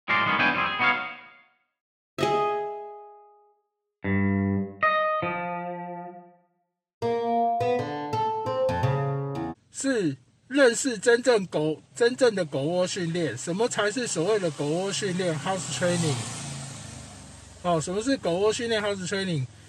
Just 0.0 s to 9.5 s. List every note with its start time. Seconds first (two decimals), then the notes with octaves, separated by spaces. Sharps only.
0.08 A2 F#3 G#3 A#4 D5 C6
0.26 D#3 G#3 B3 C#4
0.39 B3 D4 E4 C#5 G5 G#5
0.54 F2 G3 C4 G#4
0.66 G#4
0.79 B3 D#4 F#4 G#4 C#5 F5
2.18 G#4 D#5 E5
4.04 G2
4.83 D#5
5.22 F3
7.02 A#3
7.61 B3
7.79 D3
8.13 A4
8.46 C4
8.69 F2
8.83 C#3
9.35 E2